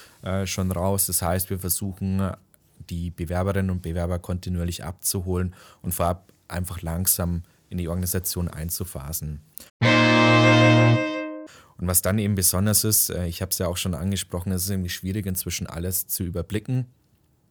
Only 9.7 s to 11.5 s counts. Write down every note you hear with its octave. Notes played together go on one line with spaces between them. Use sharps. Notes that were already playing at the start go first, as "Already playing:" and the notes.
A#2 D#4 C5